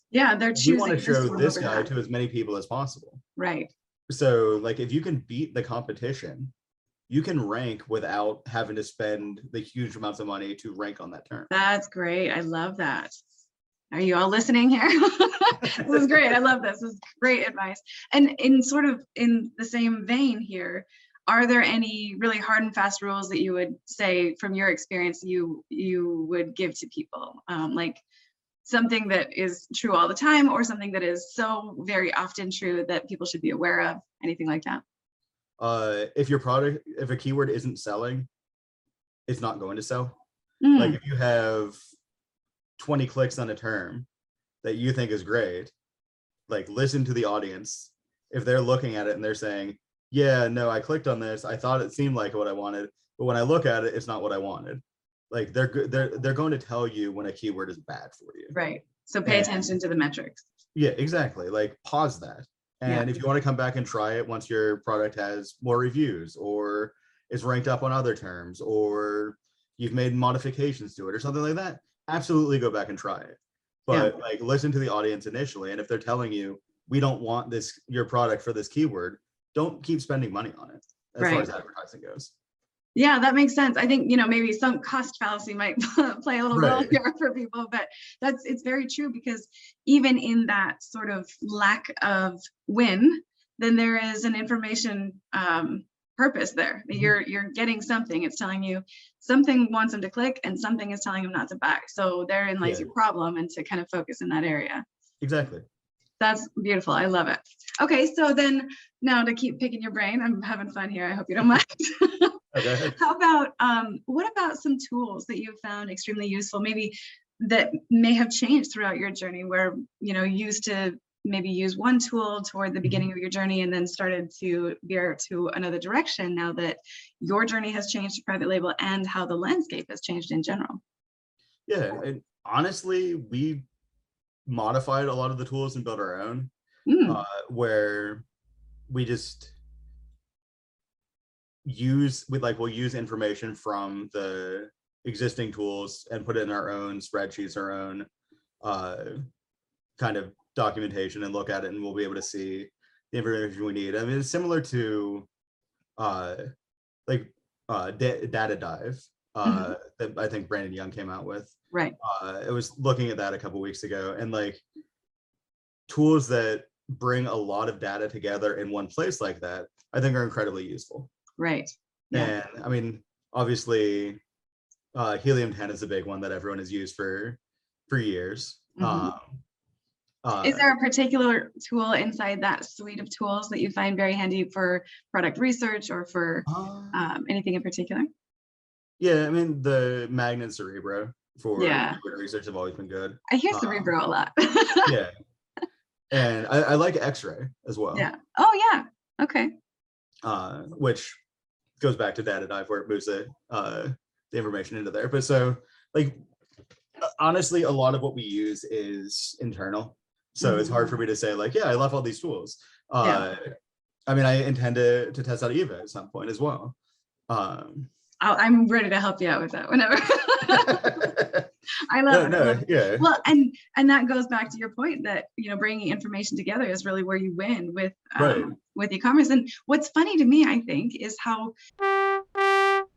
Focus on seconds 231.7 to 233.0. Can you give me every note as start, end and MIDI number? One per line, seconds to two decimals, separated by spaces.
231.81 232.17 67
232.36 232.79 67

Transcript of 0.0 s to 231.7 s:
Yeah, they're You want to show this guy that. to as many people as possible. Right. So, like, if you can beat the competition, you can rank without having to spend the huge amounts of money to rank on that term. That's great. I love that. Are you all listening here? this is great. I love this. This is great advice. And in sort of in the same vein here, are there any really hard and fast rules that you would say from your experience you you would give to people? Um, like something that is true all the time or something that is so very often true that people should be aware of? Anything like that? Uh, if your product, if a keyword isn't selling, it's not going to sell. Mm, Like, if you have 20 clicks on a term that you think is great, like, listen to the audience. If they're looking at it and they're saying, yeah, no, I clicked on this. I thought it seemed like what I wanted, but when I look at it, it's not what I wanted. Like they're they're they're going to tell you when a keyword is bad for you. right. So pay And- attention to the metrics. Yeah, exactly. Like pause that. Yeah. And if you want to come back and try it once your product has more reviews or is ranked up on other terms or you've made modifications to it or something like that, absolutely go back and try it. Yeah. But like listen to the audience initially. And if they're telling you we don't want this your product for this keyword, don't keep spending money on it as far as advertising goes. Yeah, that makes sense. I think, you know, maybe sunk cost fallacy might play a little role Right. here for people, but that's, it's very true because even in that sort of lack of win, then there is an information um, purpose there. Mhm. You're, you're getting something. It's telling you something wants them to click and something is telling them not to buy. So therein lies Yeah. your problem and to kind of focus in that area. Exactly. That's beautiful. I love it. Okay, so then now to keep picking your brain, I'm having fun here. I hope you don't mind. Okay. How about um, what about some tools that you've found extremely useful, maybe that may have changed throughout your journey, where you know you used to maybe use one tool toward the beginning of your journey and then started to veer to another direction now that your journey has changed to private label and how the landscape has changed in general. Yeah. And honestly, we modified a lot of the tools and built our own. Hmm, uh, where we just use we like we'll use information from the existing tools and put it in our own spreadsheets our own uh, kind of documentation and look at it and we'll be able to see the information we need i mean it's similar to uh like uh da- data dive uh that i think brandon young came out with right. uh, I was looking at that a couple weeks ago, and like tools that bring a lot of data together in one place like that, I think are incredibly useful. Right. Yeah. And I mean, obviously, uh, Helium 10 is a big one that everyone has used for for years. Mhm. Um, uh, Is there a particular tool inside that suite of tools that you find very handy for product research or for uh, um, anything in particular? yeah, I mean, the Magnet Cerebro for Yeah. research have always been good. I hear Um, Cerebro a lot. Yeah. and I, I like X-ray as well. yeah. Oh, yeah. Okay. uh, which goes back to data dive where it moves the uh, the information into there. But so like honestly, a lot of what we use is internal. So it's hard for me to say like, yeah, I love all these tools. Uh, I mean, I intend to to test out Eva at some point as well. Um, I'll, I'm ready to help you out with that whenever. I love no, it. I no, love it. yeah, Well, and and that goes back to your point that you know bringing information together is really where you win with um, Right. with e-commerce. And what's funny to me, I think, is how